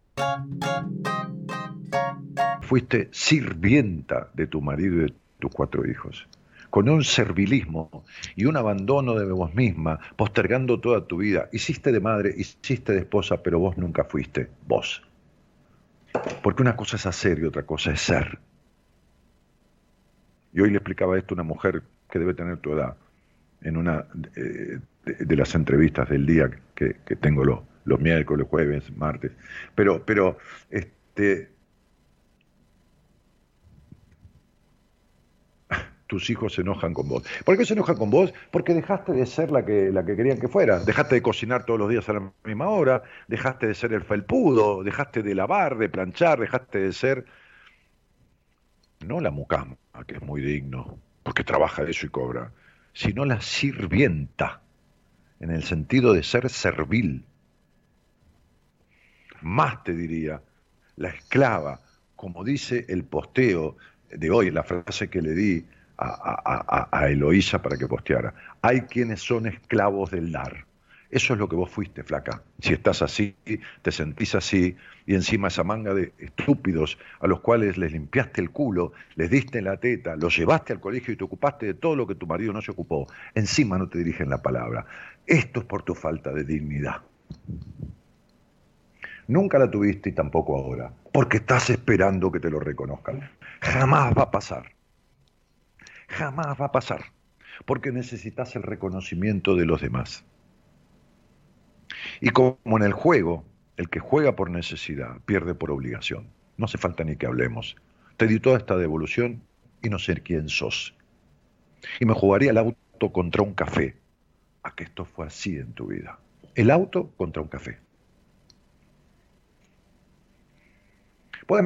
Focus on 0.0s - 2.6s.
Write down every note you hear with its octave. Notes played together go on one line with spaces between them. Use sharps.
C#3 C#5 F5 G#5
C3
C#3
F3
D#3 C#5 F5 G#5
F3
G3
C5 D#5 G5
C5 D#5 G5
C#3 C#5 F5 A#5 C#6
C#5 F5 A#5 C#6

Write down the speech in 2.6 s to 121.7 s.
fuiste sirvienta de tu marido y de tus cuatro hijos, con un servilismo y un abandono de vos misma, postergando toda tu vida. Hiciste de madre, hiciste de esposa, pero vos nunca fuiste vos. Porque una cosa es hacer y otra cosa es ser. Y hoy le explicaba esto a una mujer que debe tener tu edad, en una eh, de, las entrevistas del día que, tengo los, los miércoles, jueves, martes. Pero, pero este, tus hijos se enojan con vos. ¿Por qué se enojan con vos? Porque dejaste de ser la que, la que querían que fuera. Dejaste de cocinar todos los días a la misma hora, dejaste de ser el felpudo, dejaste de lavar, de planchar, dejaste de ser, no la mucama, que es muy digno, porque trabaja de eso y cobra, sino la sirvienta, en el sentido de ser servil. Más te diría, la esclava, como dice el posteo de hoy, la frase que le di a, a, Eloísa para que posteara. Hay quienes son esclavos del dar. Eso es lo que vos fuiste, flaca. Si estás así, te sentís así, y encima esa manga de estúpidos a los cuales les limpiaste el culo, les diste la teta, los llevaste al colegio y te ocupaste de todo lo que tu marido no se ocupó, encima no te dirigen la palabra. Esto es por tu falta de dignidad. Nunca la tuviste y tampoco ahora, porque estás esperando que te lo reconozcan. Jamás va a pasar. Jamás va a pasar, porque necesitas el reconocimiento de los demás. Y como en el juego, el que juega por necesidad pierde por obligación. No hace falta ni que hablemos. Te di toda esta devolución y no sé quién sos. Y me jugaría el auto contra un café. A que esto fue así en tu vida. El auto contra un café. Puedes